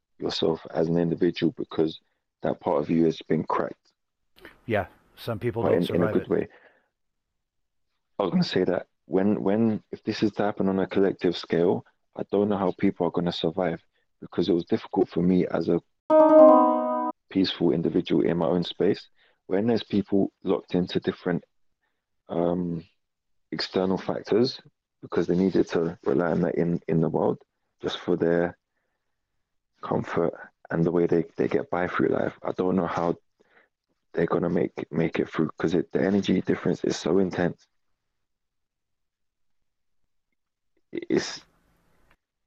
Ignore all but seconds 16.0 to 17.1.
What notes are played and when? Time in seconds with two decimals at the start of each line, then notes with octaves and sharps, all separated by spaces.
16.10 D#4
16.19 D4
16.29 D#4
16.39 C4
16.48 B3